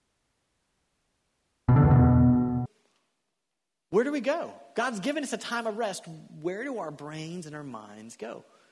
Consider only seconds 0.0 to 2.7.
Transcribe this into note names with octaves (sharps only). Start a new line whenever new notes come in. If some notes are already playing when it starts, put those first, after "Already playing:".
B2
D3
E2
B2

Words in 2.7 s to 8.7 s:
Where do we go? God's given us a time of rest. Where do our brains and our minds go?